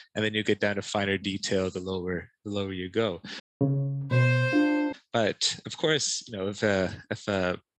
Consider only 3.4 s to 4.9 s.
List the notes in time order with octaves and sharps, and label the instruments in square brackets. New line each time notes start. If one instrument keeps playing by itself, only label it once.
[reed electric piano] C#3
[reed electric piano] B2 [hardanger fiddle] C5
[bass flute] D4 [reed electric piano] F4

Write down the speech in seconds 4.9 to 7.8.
But of course, you know if a if a